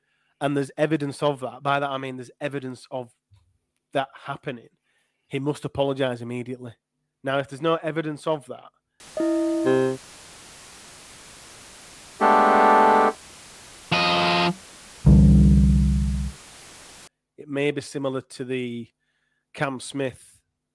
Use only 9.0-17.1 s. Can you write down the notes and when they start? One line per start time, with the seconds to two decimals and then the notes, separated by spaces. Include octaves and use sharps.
9.17 E4 D#5
9.66 C3
12.21 G#3 A3 B3 D4 G4 A4
13.92 F3 D#5
15.07 C2 D3 E3 G3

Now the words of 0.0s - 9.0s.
and there's evidence of that, by that I mean there's evidence of that happening, he must apologise immediately. Now, if there's no evidence of that,